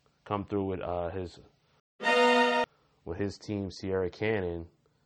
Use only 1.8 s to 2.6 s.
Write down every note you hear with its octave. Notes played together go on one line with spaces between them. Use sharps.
B3 D#5 F5 A#5